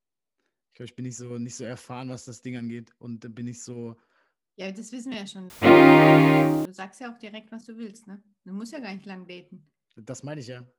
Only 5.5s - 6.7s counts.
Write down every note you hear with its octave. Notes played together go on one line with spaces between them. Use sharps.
D#3 C#4 D#4 F4 G4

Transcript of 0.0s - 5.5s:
Ich glaube, ich bin nicht so, nicht so erfahren, was das Ding angeht. Und bin nicht so. Ja, das wissen wir ja schon.